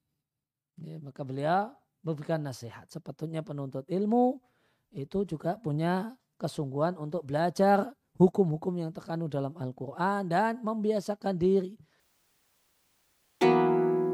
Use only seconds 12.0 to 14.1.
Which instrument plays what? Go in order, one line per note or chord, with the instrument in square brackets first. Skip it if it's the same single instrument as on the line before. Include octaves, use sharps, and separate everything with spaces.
[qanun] E3 F#3 A#3 B3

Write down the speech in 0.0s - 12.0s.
Ya, maka beliau memberikan nasihat. Sepatutnya penuntut ilmu itu juga punya kesungguhan untuk belajar hukum-hukum yang terkandung dalam Al-Quran dan membiasakan diri